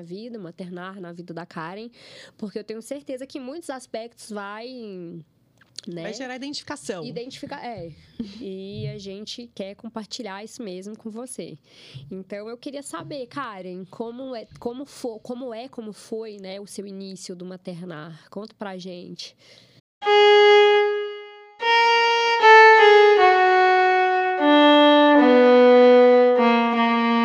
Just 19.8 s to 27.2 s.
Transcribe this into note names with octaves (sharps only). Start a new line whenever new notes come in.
G#4
A#4
A4
G#4
F#4
D4
B3
A#3
A#3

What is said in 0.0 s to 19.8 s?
vida, o maternar na vida da Karen, porque eu tenho certeza que em muitos aspectos vai né? Vai gerar identificação. Identificar, é. E a gente quer compartilhar isso mesmo com você. Então eu queria saber, Karen, como é, como foi, como é, como foi, né, o seu início do maternar? Conta pra gente.